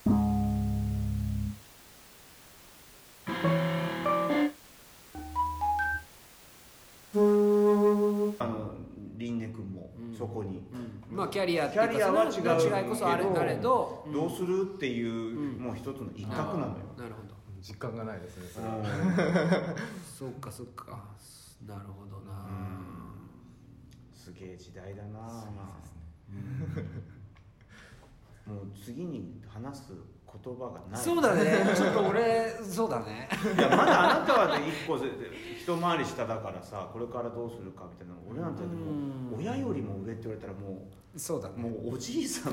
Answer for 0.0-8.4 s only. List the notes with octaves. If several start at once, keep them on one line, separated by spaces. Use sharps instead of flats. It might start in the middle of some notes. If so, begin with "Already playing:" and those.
C#2 G#2 G#3
F3 E4 C5
E3 C#5
D5 D6
D4 C5 C#5 F5
D#2
B5
G#5
G6
G#3